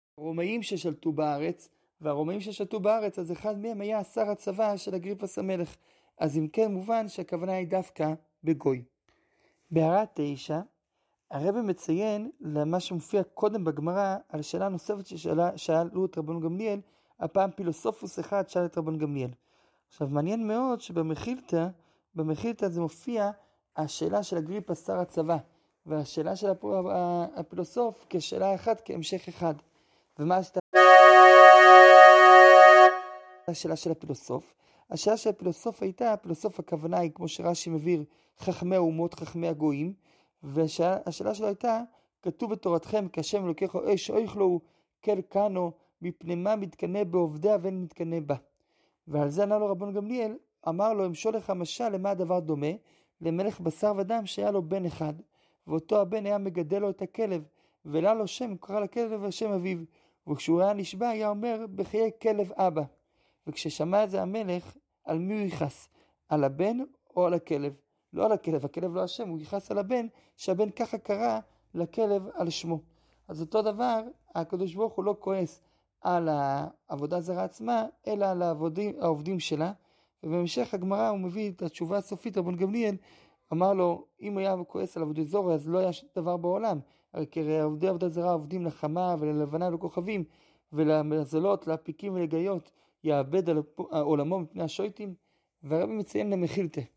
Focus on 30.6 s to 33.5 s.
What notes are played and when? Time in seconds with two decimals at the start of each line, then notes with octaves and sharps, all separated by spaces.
30.75 F#4 C#5 D#5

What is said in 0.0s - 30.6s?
הרומאים ששלטו בארץ, והרומאים ששלטו בארץ, אז אחד מהם היה שר הצבא של אגריפס המלך. אז אם כן, מובן שהכוונה היא דווקא בגוי. בהערה תשע, הרב מציין למה שמופיע קודם בגמרא על שאלה נוספת ששאלו את רבן גמליאל, הפעם פילוסופוס אחד שאל את רבן גמליאל. עכשיו מעניין מאוד שבמחילתא, במחילתא זה מופיע השאלה של אגריפא שר הצבא, והשאלה של הפילוסוף כשאלה אחת, כהמשך אחד. ומה הייתה